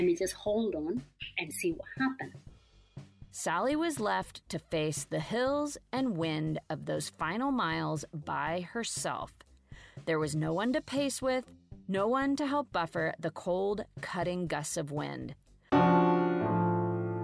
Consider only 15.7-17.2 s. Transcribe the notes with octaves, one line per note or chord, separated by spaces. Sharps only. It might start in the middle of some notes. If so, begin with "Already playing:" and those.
C#3 F3 D4 F#4
A2 F3